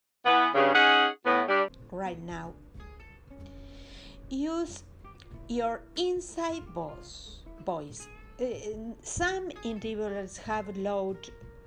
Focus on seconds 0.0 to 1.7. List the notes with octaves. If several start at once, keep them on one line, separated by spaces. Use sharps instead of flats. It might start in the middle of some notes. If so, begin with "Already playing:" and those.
E3 B3
G2 C#3
C#4 D#4 G#4 F#5
A2 B3
G3 D4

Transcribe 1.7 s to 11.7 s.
right now. Use your inside voice. voice. Uh, some individuals have loud,